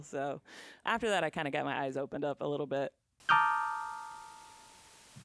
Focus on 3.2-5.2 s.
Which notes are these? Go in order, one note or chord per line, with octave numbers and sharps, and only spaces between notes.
A5 A#5 D6 D#6 F6 G6